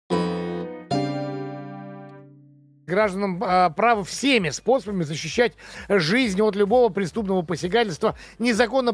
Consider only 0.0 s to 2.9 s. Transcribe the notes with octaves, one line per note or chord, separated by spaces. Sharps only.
F2 F3 B3 D#4 B5
C#3 G3 C4 D4 G4 F5